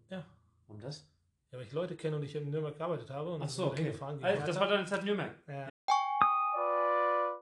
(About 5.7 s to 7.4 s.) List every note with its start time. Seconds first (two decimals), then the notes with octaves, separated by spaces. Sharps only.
5.88 G5 G#5 C#6
6.22 D#6
6.56 F4 B4 D5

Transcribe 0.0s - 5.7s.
ja. Warum das? ja, weil ich Leute kenne und ich in Nürnberg gearbeitet habe. Und Ach so, okay. hingefahren gegen Also, das war deine Zeit in Nürnberg. Ja.